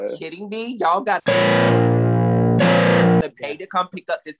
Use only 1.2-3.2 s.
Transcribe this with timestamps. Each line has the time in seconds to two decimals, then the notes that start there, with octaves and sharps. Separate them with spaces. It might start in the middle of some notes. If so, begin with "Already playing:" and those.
1.28 A#2 F3 C#5
2.60 A#2 F3 C#5